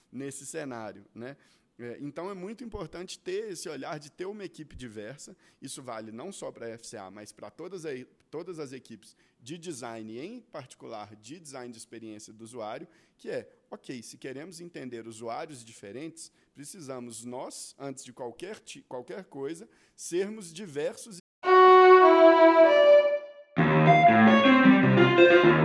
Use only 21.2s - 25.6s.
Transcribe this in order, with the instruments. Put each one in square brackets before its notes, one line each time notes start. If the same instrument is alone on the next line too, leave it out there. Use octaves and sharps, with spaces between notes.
[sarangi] F#4
E4
D5
[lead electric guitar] D#2
F5
A2
C#5
C4
G3
C3
F4
C5
F4
D#2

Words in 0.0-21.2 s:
nesse cenário, né? É, então é muito importante ter esse olhar de ter uma equipe diversa. Isso vale não só para a FCA, mas para todas, todas as equipes de design, em particular de design de experiência do usuário, que é, ok, se queremos entender usuários diferentes, precisamos nós, antes de qualquer, qualquer coisa, sermos diversos